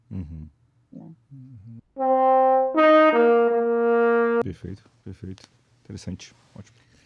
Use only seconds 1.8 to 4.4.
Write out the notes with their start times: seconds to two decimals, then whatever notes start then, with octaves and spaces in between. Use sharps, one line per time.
1.99 C4
2.75 D#4
3.13 A#3
3.51 A#3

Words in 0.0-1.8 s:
Uhum. Né? Uhum.